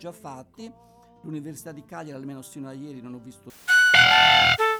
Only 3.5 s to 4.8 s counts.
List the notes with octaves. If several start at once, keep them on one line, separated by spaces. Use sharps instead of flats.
F#6
F5 F#5
A5
A4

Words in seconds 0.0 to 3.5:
già fatti. L'Università di Cagliari, almeno sino a ieri, non ho visto